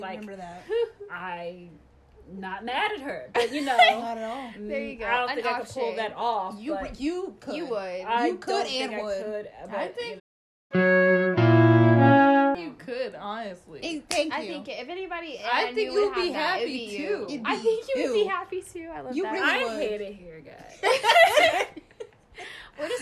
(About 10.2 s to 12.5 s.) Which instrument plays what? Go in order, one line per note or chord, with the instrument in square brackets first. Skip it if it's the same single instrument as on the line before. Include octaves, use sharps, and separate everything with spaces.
[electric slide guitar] F#3 [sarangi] C#5
[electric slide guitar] A#2 F4 [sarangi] E4
[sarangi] C#4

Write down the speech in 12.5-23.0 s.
you, you, could, honestly. Thank you. I think if anybody, I and think you would be have that, it'd happy, be too. You. It'd I think you would be happy too. I love You that. really I would. hate it here, guys. We're just